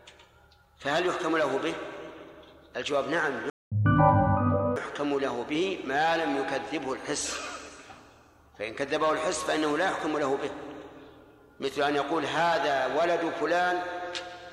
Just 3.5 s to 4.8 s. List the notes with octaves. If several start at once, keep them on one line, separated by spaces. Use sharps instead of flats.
G#2
C2 D#3 B3 D4 D6 F#6
C#5 D5 G5 A5 B5
G2
B3 D#6
B4 D5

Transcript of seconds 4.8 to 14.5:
يحكم له به ما لم يكذبه الحس فإن كذبه الحس فإنه لا يحكم له به مثل أن يقول هذا ولد فلان